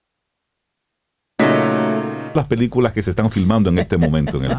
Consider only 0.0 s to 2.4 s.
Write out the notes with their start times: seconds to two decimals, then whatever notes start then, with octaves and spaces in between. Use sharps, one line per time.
1.39 A#2 C#3 F#3 A3 D#4 B6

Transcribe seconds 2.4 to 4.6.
las películas que se están filmando en este momento en el